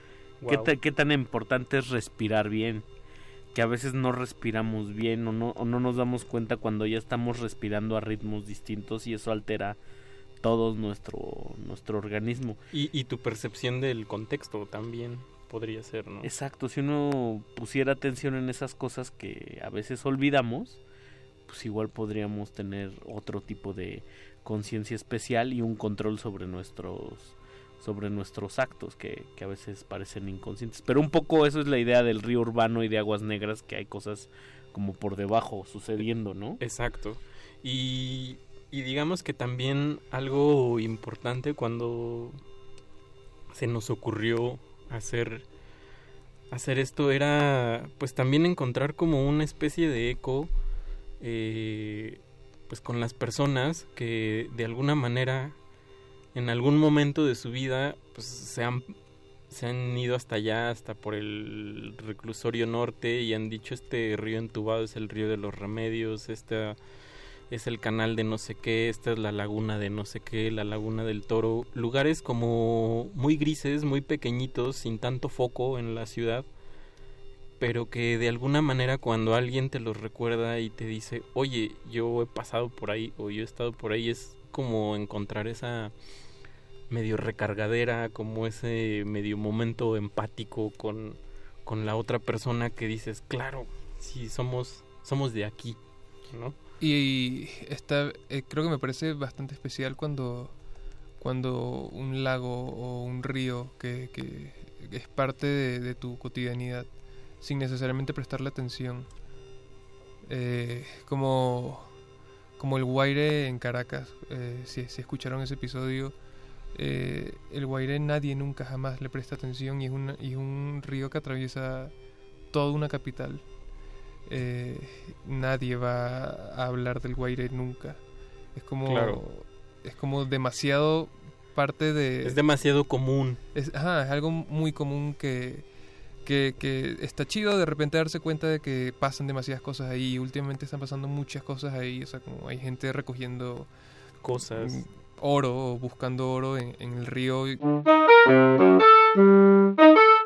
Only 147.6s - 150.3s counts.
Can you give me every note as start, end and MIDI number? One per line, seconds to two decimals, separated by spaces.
147.61 147.77 50
147.86 148.02 63
148.07 148.23 70
148.26 148.53 48
148.58 148.75 42
148.79 149.09 69
149.15 149.68 55
149.79 149.90 63
149.96 150.18 69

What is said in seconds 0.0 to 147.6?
¿Qué, ¿Qué, tan importante es respirar bien? Que a veces no respiramos bien o no, o no nos damos cuenta cuando ya estamos respirando a ritmos distintos y eso altera todo nuestro, nuestro organismo. Y, y tu percepción del contexto también podría ser, ¿no? Exacto, si uno pusiera atención en esas cosas que a veces olvidamos, pues igual podríamos tener otro tipo de conciencia especial y un control sobre nuestros sobre nuestros actos que, que, a veces parecen inconscientes. Pero un poco eso es la idea del río urbano y de aguas negras, que hay cosas como por debajo sucediendo, ¿no? Exacto. Y, y digamos que también algo importante cuando se nos ocurrió hacer hacer esto era pues también encontrar como una especie de eco eh, pues con las personas que de alguna manera en algún momento de su vida pues se han se han ido hasta allá hasta por el reclusorio norte y han dicho este río entubado es el río de los remedios esta es el canal de no sé qué, esta es la laguna de no sé qué, la laguna del toro, lugares como muy grises, muy pequeñitos, sin tanto foco en la ciudad, pero que de alguna manera cuando alguien te los recuerda y te dice, oye, yo he pasado por ahí o yo he estado por ahí, es como encontrar esa medio recargadera, como ese medio momento empático con, con la otra persona que dices, claro, si somos, somos de aquí, ¿no? Y está, eh, creo que me parece bastante especial cuando, cuando un lago o un río que, que es parte de, tu cotidianidad, sin necesariamente prestarle atención, eh, como, como el Guaire en Caracas, eh, si, si, escucharon ese episodio, el Guaire nadie nunca jamás le presta atención y es, una, y es un río que atraviesa toda una capital eh, nadie va a hablar del Guaire nunca. Es como, es como demasiado parte de... Es demasiado común. Es, ajá, es algo muy común que, que, que, está chido de repente darse cuenta de que pasan demasiadas cosas ahí. Últimamente están pasando muchas cosas ahí. O sea, como hay gente recogiendo cosas. Oro o buscando oro en, el río.